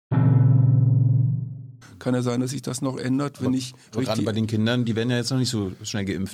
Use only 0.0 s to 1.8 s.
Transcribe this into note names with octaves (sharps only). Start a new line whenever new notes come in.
A#2 C#3 E3 C4